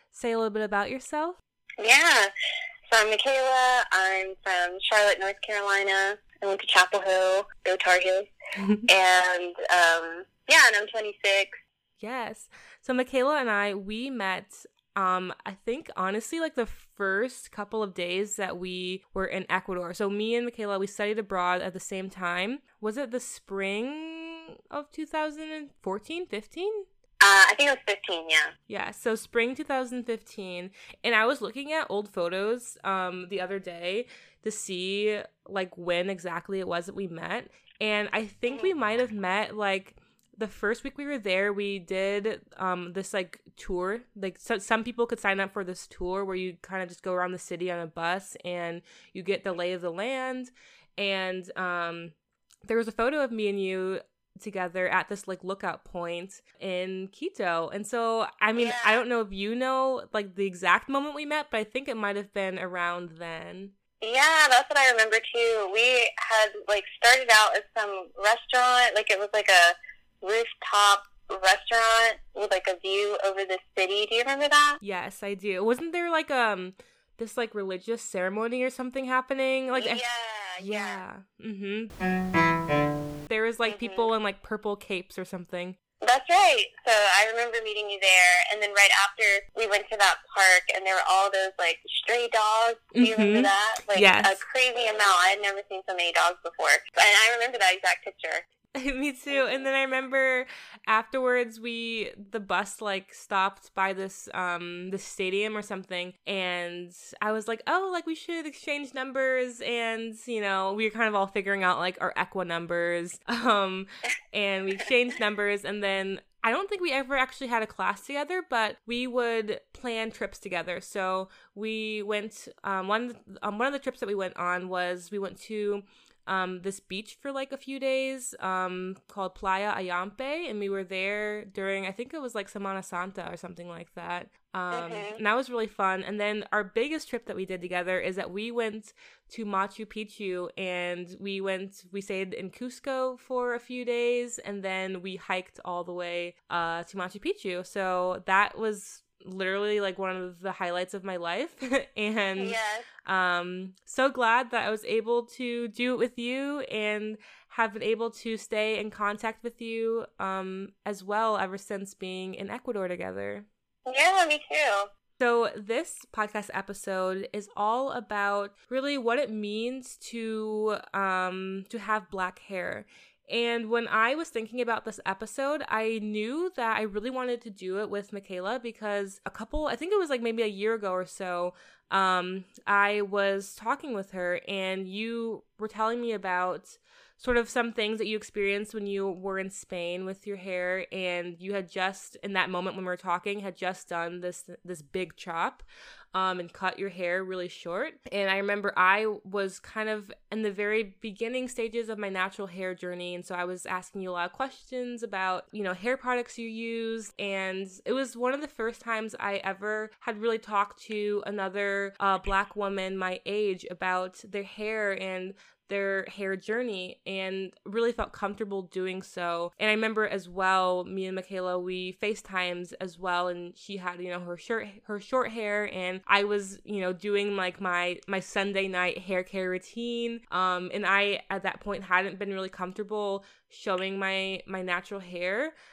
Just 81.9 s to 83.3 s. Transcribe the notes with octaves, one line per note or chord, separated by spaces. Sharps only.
F#3
E3
D3